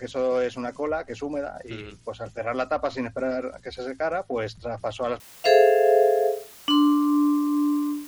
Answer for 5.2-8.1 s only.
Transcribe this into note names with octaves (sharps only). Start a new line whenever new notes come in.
G#4 A4 C5 E5 F5
D4 C6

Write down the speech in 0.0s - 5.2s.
Que eso es una cola que es húmeda y pues al cerrar la tapa sin esperar a que se secara, pues traspasó a las